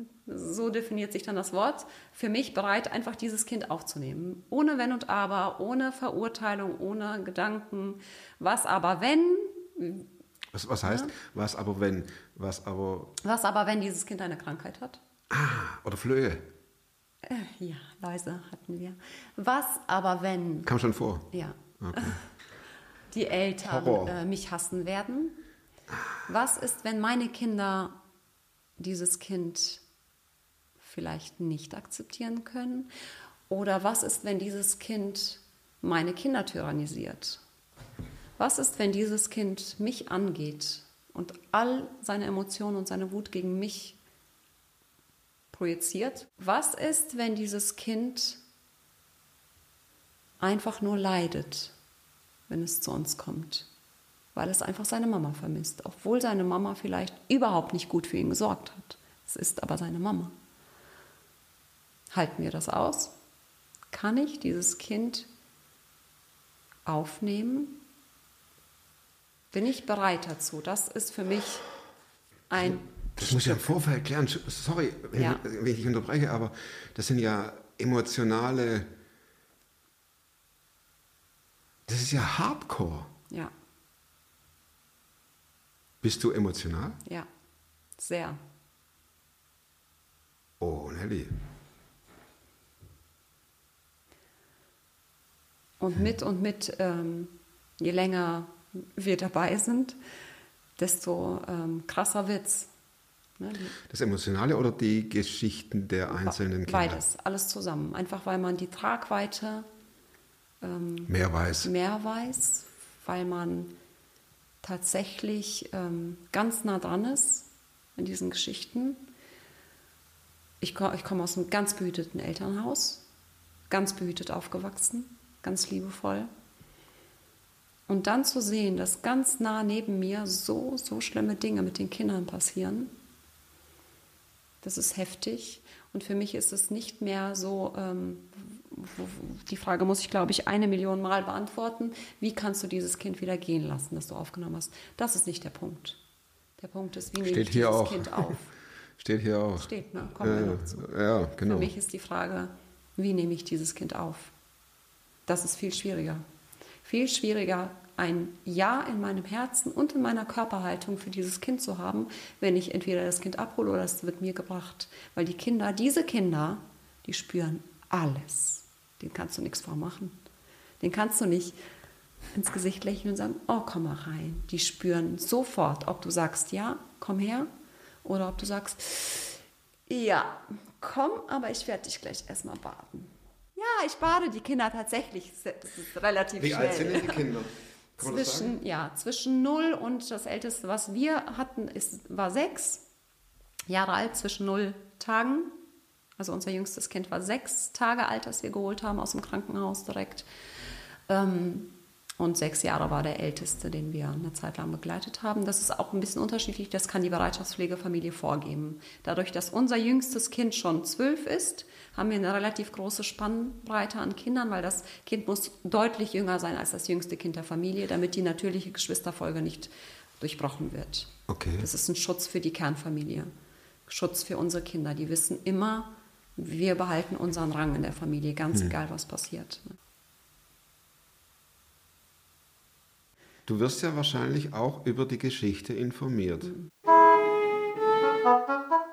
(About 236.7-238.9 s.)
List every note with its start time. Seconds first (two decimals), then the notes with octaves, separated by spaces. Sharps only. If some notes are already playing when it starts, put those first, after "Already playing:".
236.87 E4 G#4
237.79 A4
238.02 C#4
238.25 B3
238.48 C#4
238.71 E4